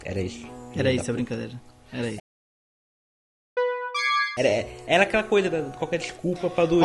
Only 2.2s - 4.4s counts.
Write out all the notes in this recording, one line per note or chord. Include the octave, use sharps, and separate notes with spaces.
B4
D6 G#6 C7 C#7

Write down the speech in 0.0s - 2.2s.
Era isso. Era isso a brincadeira. Era isso.